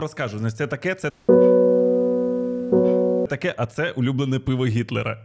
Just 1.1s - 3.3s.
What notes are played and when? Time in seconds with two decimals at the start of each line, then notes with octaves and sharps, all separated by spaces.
1.28 F#3 B3
2.72 F#3 B3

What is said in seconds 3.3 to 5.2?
таке, а це улюблене пиво Гітлера.